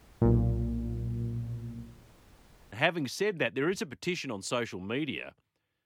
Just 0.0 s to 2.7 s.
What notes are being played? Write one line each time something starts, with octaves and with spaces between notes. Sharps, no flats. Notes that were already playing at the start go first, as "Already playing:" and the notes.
B1 A#2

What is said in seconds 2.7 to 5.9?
Having said that, there is a petition on social media